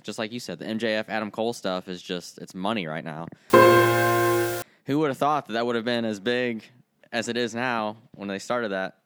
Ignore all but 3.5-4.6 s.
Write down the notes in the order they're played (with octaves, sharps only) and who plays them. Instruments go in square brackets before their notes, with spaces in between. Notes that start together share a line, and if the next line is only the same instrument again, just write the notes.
[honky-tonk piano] A#2 C5